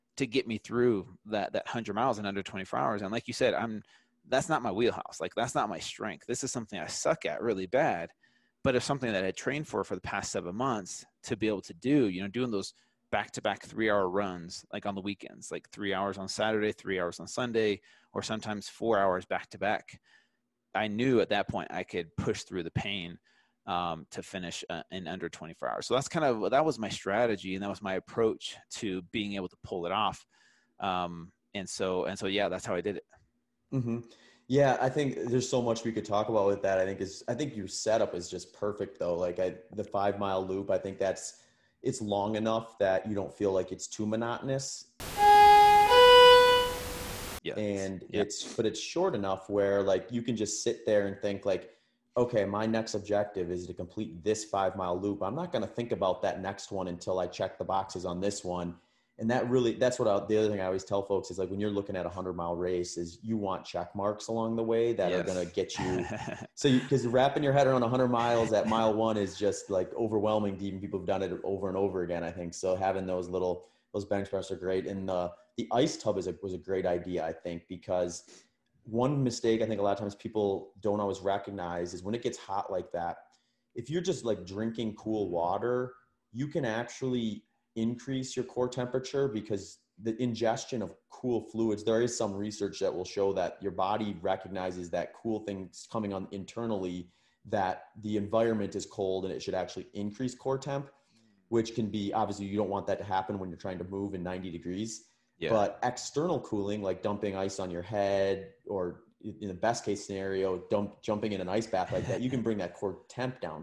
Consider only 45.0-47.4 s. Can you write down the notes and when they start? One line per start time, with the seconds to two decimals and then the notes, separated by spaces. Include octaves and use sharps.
45.19 G#4
45.88 B4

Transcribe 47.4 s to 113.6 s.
Yeah. And it's but it's short enough where like you can just sit there and think like okay, my next objective is to complete this five mile loop. I'm not going to think about that next one until I check the boxes on this one. And that really, that's what I, the other thing I always tell folks is like when you're looking at a hundred mile race is you want check marks along the way that yes. are going to get you. so because you, wrapping your head around a hundred miles at mile one is just like overwhelming to even people who've done it over and over again, I think. So having those little, those benchmarks are great. And the, the ice tub is a, was a great idea, I think, because one mistake I think a lot of times people don't always recognize is when it gets hot like that, if you're just like drinking cool water, you can actually increase your core temperature because the ingestion of cool fluids, there is some research that will show that your body recognizes that cool things coming on internally, that the environment is cold and it should actually increase core temp, which can be obviously you don't want that to happen when you're trying to move in 90 degrees. Yeah. But external cooling, like dumping ice on your head, or in the best case scenario, dump, jumping in an ice bath like that, you can bring that core temp down